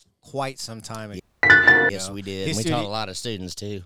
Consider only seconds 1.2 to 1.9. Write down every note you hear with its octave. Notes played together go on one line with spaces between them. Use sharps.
B6
F#6 A6
A6